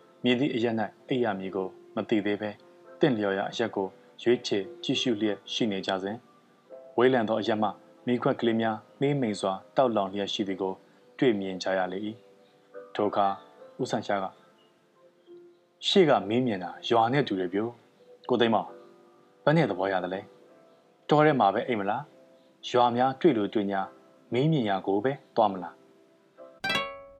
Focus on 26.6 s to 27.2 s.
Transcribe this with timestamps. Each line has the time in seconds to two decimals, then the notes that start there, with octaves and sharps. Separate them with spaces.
26.64 G5
26.69 E5
26.75 C#5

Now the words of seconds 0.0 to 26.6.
မြည်သည့်အရက်၌အိပ်ရမည်ကိုမသိသေးဘဲတင့်လျော်ရာအရက်ကိုရွေးချယ်ကြည့်ရှုလျက်ရှိနေကြစဉ်ဝေးလံသောအရက်မှမိခွက်ကလေးများနှေးမိန်စွာတောက်လောင်လျက်ရှိသည်ကိုတွေ့မြင်ကြရလေ၏ထိုအခါဦးဆန်ရှားကရှေ့ကမင်းမြင်တာရွာနဲ့တူတယ်ပြိုကိုသိမ်းမောင်ဘယ်နဲ့သဘောရတယ်လဲတော်ရဲမှာပဲအိမ်မလားရွာများတွေ့လို့တွေ့ညာမင်းမြင်ရကိုပဲသွားမလား